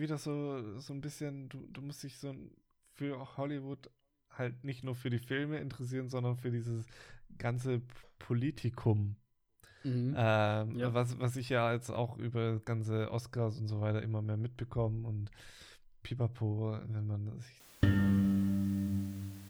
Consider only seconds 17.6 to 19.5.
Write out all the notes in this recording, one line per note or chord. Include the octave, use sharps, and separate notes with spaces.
G2 G3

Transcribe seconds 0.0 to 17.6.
wieder so, so ein bisschen, du, du musst dich so für Hollywood halt nicht nur für die Filme interessieren, sondern für dieses ganze Politikum. Mhm. Ähm, ja. was, was ich ja jetzt auch über ganze Oscars und so weiter immer mehr mitbekomme und Pipapo, wenn man sich